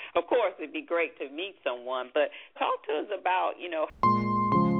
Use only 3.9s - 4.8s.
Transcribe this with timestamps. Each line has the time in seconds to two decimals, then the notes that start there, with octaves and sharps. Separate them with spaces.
4.03 A#2 G#3 C6
4.52 C#3 F3 G#3 C6